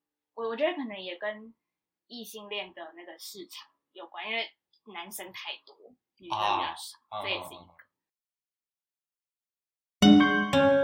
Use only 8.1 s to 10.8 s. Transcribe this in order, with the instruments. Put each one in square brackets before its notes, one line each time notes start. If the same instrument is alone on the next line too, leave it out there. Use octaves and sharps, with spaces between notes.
[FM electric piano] G#3 D4 [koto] F#5
[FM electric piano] C6 C#6 G6
[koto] C#4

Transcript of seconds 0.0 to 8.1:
我我觉得可能也跟异性恋的那个市场有关，因为男生太多，女生比较少，啊这也是一个，